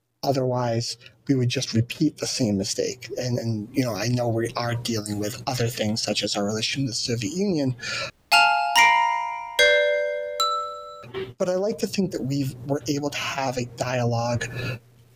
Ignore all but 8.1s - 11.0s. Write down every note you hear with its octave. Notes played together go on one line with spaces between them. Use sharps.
F5 G#5 A5 F6 F7
A#5 B5 A#6 C7 D7
B4 D5 G6 C7
E6